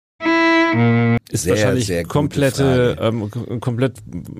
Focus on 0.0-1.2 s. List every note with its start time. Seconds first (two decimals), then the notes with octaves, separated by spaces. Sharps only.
0.23 E4
0.76 A#2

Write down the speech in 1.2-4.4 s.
Ist Sehr, wahrscheinlich sehr komplette, ähm, komplett